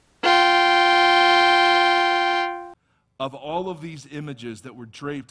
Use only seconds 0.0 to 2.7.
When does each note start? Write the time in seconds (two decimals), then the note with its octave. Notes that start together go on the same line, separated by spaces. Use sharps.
0.24 F4 G5